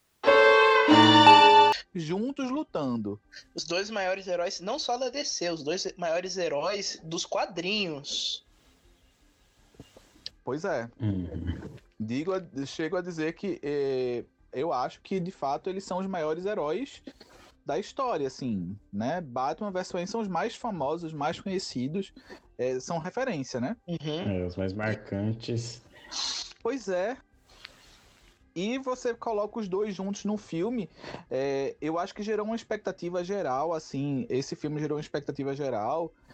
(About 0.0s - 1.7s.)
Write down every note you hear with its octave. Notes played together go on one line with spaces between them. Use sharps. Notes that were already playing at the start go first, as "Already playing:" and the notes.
A4 A#4 C5 C#5
A2 D#4 D5 A#5 F#6 A6
G#4 A5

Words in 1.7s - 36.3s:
juntos lutando. Os dois maiores heróis, não só da DC, os dois maiores heróis dos quadrinhos. Pois é. Uhum. Digo, chego a dizer que eh, eu acho que de fato eles são os maiores heróis da história, assim, né? Batman vs Superman são os mais famosos, os mais conhecidos, eh, são referência, né? Uhum. É, os mais marcantes. Pois é. E você coloca os dois juntos no filme, eh, eu acho que gerou uma expectativa geral, assim, esse filme gerou uma expectativa geral